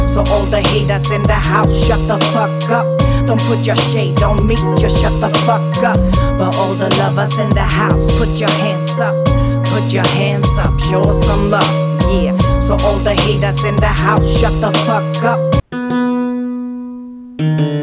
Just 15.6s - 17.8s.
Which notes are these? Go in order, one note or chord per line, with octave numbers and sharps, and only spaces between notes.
B3
B3
D#3
D3